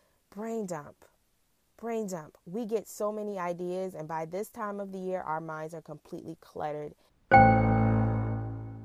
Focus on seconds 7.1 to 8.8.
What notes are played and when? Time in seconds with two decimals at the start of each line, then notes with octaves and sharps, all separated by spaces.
7.32 A1 C5 G5